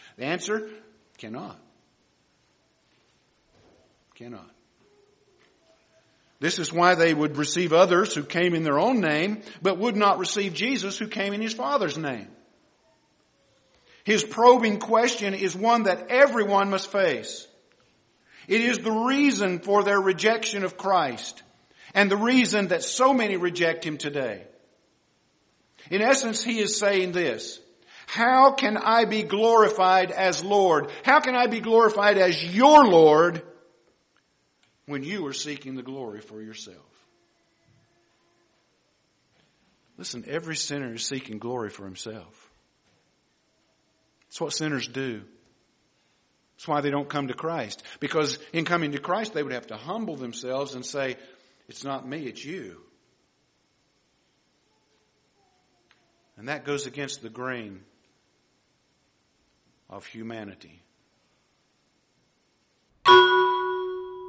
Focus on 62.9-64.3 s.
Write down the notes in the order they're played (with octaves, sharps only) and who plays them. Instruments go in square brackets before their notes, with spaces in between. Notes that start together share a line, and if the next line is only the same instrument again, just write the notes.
[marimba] F#4 B5 C#6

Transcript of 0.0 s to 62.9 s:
The answer, cannot. Cannot. This is why they would receive others who came in their own name, but would not receive Jesus who came in his Father's name. His probing question is one that everyone must face. It is the reason for their rejection of Christ and the reason that so many reject him today. In essence, he is saying this. How can I be glorified as Lord? How can I be glorified as your Lord when you are seeking the glory for yourself? Listen, every sinner is seeking glory for himself. It's what sinners do. That's why they don't come to Christ. Because in coming to Christ, they would have to humble themselves and say, It's not me, it's you. And that goes against the grain of humanity.